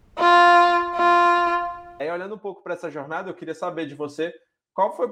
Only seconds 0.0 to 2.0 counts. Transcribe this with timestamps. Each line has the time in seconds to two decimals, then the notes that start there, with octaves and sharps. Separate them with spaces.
0.19 F4
0.96 F4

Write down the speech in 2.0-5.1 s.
aí, olhando um pouco para essa jornada, eu queria saber de você qual foi o